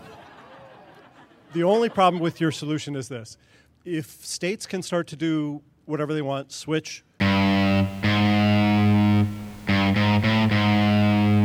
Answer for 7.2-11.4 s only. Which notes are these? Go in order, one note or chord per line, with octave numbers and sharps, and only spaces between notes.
G2
G#2
G2
G#2
A2
G#2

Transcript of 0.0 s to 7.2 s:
The only problem with your solution is this: if states can start to do whatever they want, switch